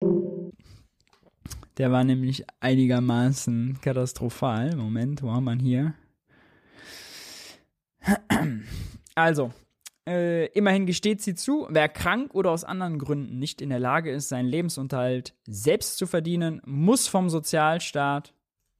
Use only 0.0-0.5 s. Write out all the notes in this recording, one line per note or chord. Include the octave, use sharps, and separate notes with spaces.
F3 G3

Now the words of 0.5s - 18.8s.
der war nämlich einigermaßen katastrophal. Moment, wo haben wir hier? Also, äh, immerhin gesteht sie zu, wer krank oder aus anderen Gründen nicht in der Lage ist, seinen Lebensunterhalt selbst zu verdienen, muss vom Sozialstaat